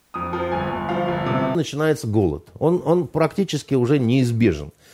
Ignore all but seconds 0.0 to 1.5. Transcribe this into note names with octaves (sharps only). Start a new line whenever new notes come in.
F2 D#6
F3
G1 G#5
G1
F3 F5
G1
C3